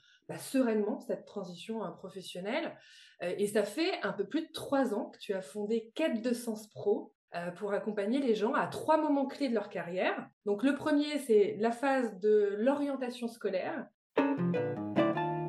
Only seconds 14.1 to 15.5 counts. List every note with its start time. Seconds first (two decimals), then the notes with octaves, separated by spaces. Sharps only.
14.18 C#4 D4 A4 A#4 C5 D5
14.37 C3 F3
14.54 A#2 D3 B4
14.76 G#2
14.96 B1 A2 D3 E4 C5 D5
15.13 D#2 F4 A5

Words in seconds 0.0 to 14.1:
bah, sereinement cette transition professionnelle. et ça fait un peu plus de trois ans que tu as fondé Quête de Sens Pro, pour accompagner les gens à trois moments clés de leur carrière. Donc le premier, c'est la phase de l'orientation scolaire.